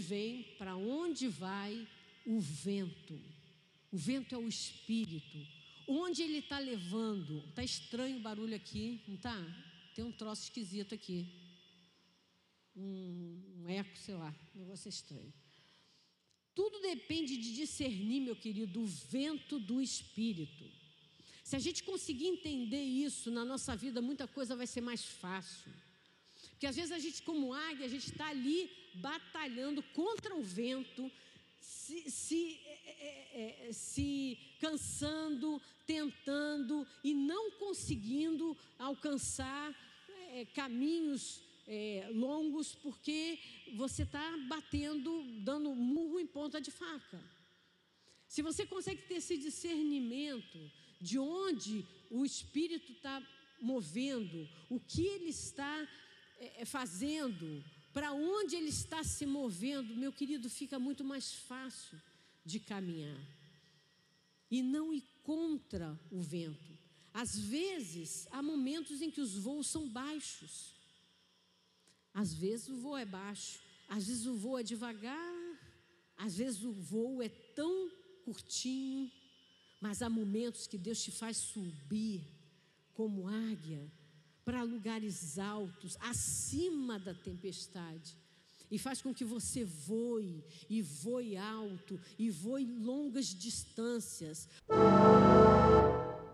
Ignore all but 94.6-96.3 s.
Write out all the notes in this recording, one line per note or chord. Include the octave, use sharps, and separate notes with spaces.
D2 G2 B2 E3 A4